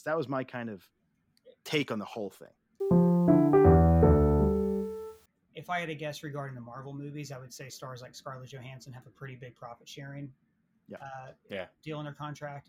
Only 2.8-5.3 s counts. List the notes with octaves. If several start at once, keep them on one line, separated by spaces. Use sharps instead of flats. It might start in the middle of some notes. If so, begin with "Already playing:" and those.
Already playing: G4
F3
D3 E4
G4
E2
D2 A4
G3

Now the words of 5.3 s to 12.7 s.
if I had a guess regarding the Marvel movies, I would say stars like Scarlett Johansson have a pretty big profit sharing Yeah. uh, Yeah. deal in their contract.